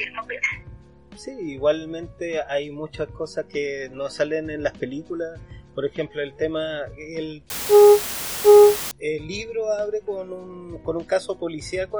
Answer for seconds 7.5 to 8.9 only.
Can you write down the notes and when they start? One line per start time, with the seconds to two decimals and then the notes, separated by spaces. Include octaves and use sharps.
7.71 G#4
8.45 G#4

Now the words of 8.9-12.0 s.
el libro abre con un, con un caso policíaco